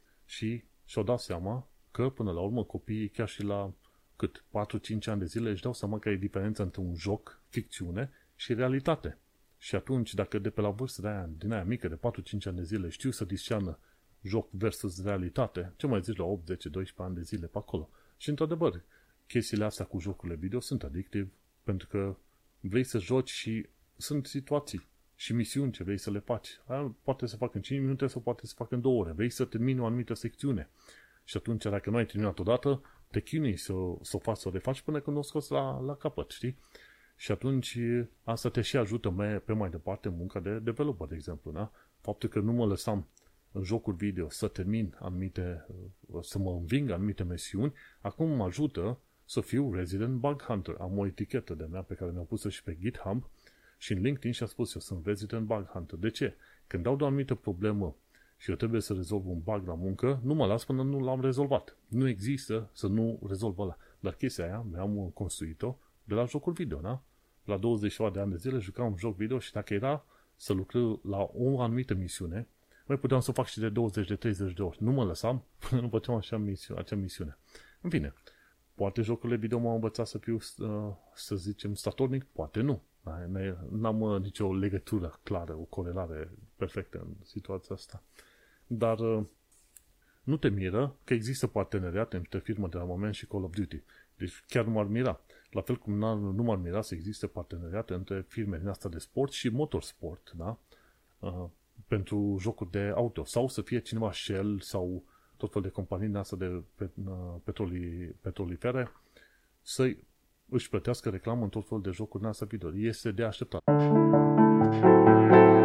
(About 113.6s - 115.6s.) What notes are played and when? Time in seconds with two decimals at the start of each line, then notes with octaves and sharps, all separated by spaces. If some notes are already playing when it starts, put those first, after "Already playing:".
113.68 D3
113.90 A3 E4
114.13 D3
114.37 A3 E4
114.61 A2
114.83 F#3 C4 E4 A4
115.06 A2
115.30 F#3 C4 E4 A4